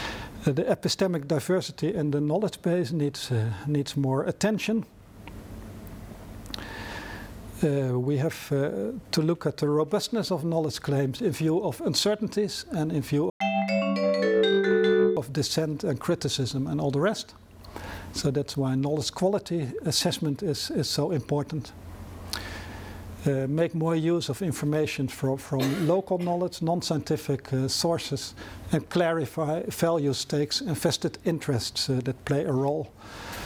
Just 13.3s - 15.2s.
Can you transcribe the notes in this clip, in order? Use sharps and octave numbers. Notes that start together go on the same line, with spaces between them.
G3 E5 G5
G3
C#5 E5
C#4
B4 D5
G3
B4
E4 A4 C#5
G3 G4
G3 F#4 A4
G3 F#4 A4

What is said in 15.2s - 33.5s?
of dissent and criticism and all the rest. So that's why knowledge quality assessment is, is so important. Uh, make more use of information from, from local knowledge, non-scientific uh, sources, and clarify value stakes and vested interests uh, that play a role